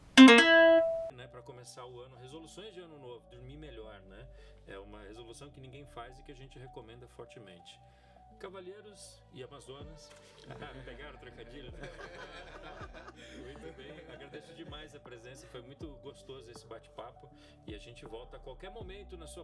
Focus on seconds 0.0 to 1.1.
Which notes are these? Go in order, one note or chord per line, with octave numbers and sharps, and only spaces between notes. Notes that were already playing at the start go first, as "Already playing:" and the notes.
C4
A#3
E4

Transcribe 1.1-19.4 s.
né, para começar o ano. Resoluções de ano novo, dormir melhor, né? É uma resolução que ninguém faz e que a gente recomenda fortemente. Cavalheiros e Amazonas. Ah, pegaram o trocadilho? né? Muito bem, agradeço demais a presença, foi muito gostoso esse bate-papo e a gente volta a qualquer momento na sua